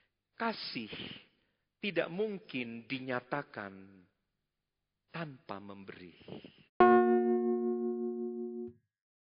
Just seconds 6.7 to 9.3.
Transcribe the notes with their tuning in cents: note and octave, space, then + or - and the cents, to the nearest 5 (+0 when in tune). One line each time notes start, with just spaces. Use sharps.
A#3 +0 F#4 -45